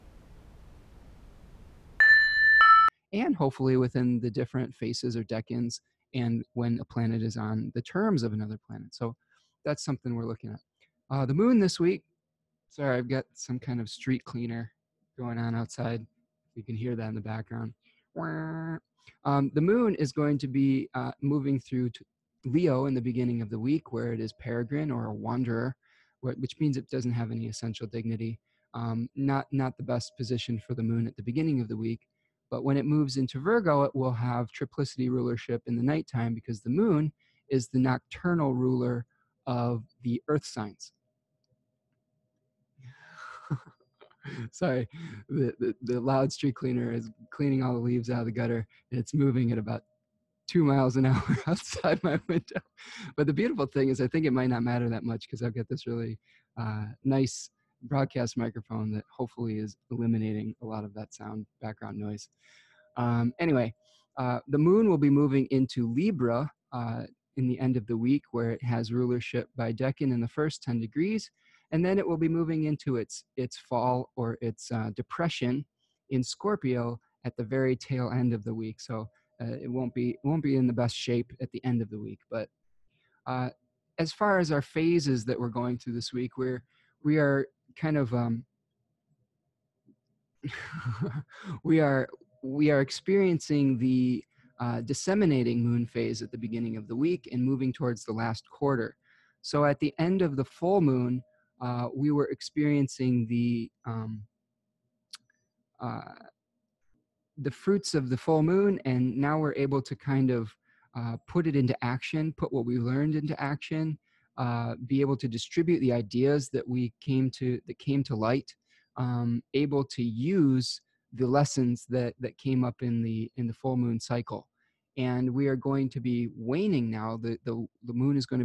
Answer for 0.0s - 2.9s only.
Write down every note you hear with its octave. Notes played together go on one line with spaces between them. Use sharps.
A6
E6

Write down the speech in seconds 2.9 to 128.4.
and hopefully within the different faces or decans, and when a planet is on the terms of another planet. So that's something we're looking at. Uh, the moon this week. Sorry, I've got some kind of street cleaner going on outside. You can hear that in the background. Um, the moon is going to be uh, moving through Leo in the beginning of the week, where it is peregrine or a wanderer which means it doesn't have any essential dignity. Um, not not the best position for the moon at the beginning of the week, but when it moves into Virgo, it will have triplicity rulership in the nighttime because the moon is the nocturnal ruler of the earth signs. Sorry, the, the, the, loud street cleaner is cleaning all the leaves out of the gutter and it's moving at about two miles an hour outside my window. But the beautiful thing is, I think it might not matter that much because I've got this really uh, nice broadcast microphone that hopefully is eliminating a lot of that sound background noise. Um, anyway, uh, the moon will be moving into Libra uh, in the end of the week, where it has rulership by decan in the first 10 degrees. And then it will be moving into its, its fall or its uh, depression in Scorpio at the very tail end of the week. So uh, it won't be won't be in the best shape at the end of the week. But uh, as far as our phases that we're going through this week, we're we are kind of um, we are we are experiencing the uh, disseminating moon phase at the beginning of the week and moving towards the last quarter. So at the end of the full moon, uh, we were experiencing the um, uh, the fruits of the full moon and now we're able to kind of uh, put it into action put what we learned into action uh, be able to distribute the ideas that we came to that came to light um, able to use the lessons that that came up in the in the full moon cycle. And we are going to be waning now the, the the moon is going to